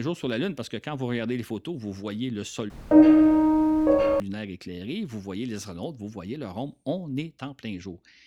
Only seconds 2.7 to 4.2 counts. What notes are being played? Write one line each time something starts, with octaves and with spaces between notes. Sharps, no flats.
D#4
C#5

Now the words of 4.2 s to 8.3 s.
lunaire éclairé, vous voyez les astronautes, vous voyez leur ombre. On est en plein jour.